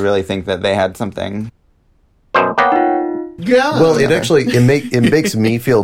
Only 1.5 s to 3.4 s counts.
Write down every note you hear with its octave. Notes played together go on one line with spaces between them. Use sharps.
F#2 B2 C5
A#3 B3 C#5 F#5 G5
D#4 F4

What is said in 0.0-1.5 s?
really think that they had something.